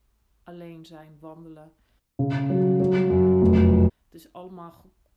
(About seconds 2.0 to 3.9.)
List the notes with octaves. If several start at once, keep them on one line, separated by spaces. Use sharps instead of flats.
C#3
F#3
F#3
F#2
F1
F3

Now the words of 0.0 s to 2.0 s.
alleen zijn, wandelen.